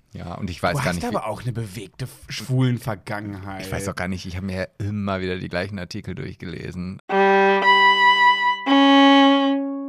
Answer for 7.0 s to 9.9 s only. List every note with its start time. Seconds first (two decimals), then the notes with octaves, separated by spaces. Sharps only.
7.11 G3
7.64 B5
8.68 C#4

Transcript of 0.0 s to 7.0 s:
ja, und ich weiß Du gar hast nicht. wie- aber auch eine bewegte schwulen Vergangenheit. ich weiß auch gar nicht, ich habe mir ja immer wieder die gleichen Artikel durchgelesen.